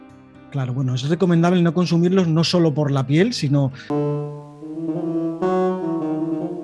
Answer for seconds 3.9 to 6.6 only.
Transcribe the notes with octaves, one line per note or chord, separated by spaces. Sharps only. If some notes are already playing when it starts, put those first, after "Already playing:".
Already playing: D3
D#3
E3
D#3
F3
E3
F#3
E3
D#3
E3
D#3
F3